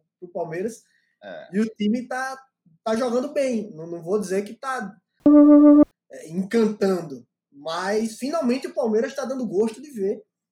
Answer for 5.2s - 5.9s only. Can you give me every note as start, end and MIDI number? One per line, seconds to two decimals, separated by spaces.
5.26 5.83 62